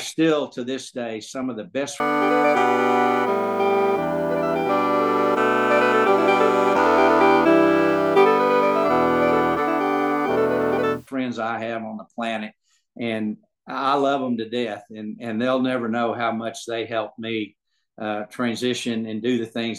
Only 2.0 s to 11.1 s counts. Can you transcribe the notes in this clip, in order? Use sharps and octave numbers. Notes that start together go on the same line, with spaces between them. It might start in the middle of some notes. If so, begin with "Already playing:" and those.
Already playing: D3 B3 D4
G4
B4
D5
B2 B3 D4 G4
G4
G4
A2 G3 B3
G4
E2 E3 G3 D4
B4
D5
E5
G4
B2 G3 D4
A4
B2 A3 D4
D5
B4
A4
B2 G3 D4 G4
E4
G4
A4
G4
E2 E3 B3 D4 G4
A4
G4
A4
G4
G2 E3 G3 E4
D3 G3 B3 G4
A4
B4
B4
D5
E5
E2 B2 B3 D4
D5
A4
D3 B3 D4 A4
E4
G4
E2 B2 A3 D4 G4
A4
B4
A4
G4
B4
A4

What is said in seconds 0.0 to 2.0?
still to this day some of the best